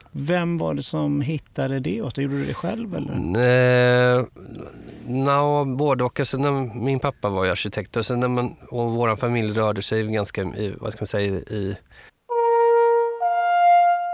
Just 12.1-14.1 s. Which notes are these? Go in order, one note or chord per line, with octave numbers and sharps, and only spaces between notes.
A#4
F5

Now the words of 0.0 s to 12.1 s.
Vem var det som hittade det åt dig? Gjorde du det själv? Eller? Eh, no, både och. Alltså, när, min pappa var ju arkitekt och, sen när man, och vår familj rörde sig ganska i, vad ska man säga, i